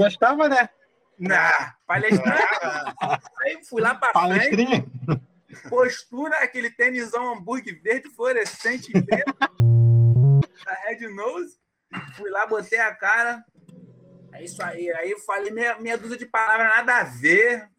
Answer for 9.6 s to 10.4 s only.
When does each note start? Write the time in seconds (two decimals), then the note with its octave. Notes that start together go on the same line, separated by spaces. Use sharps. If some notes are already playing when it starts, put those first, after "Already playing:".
Already playing: A#2
10.16 B2
10.23 C#3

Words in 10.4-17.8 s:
da Red Nose. Fui lá, botei a cara. É isso aí. Aí eu falei meia, meia dúzia de palavras, nada a ver.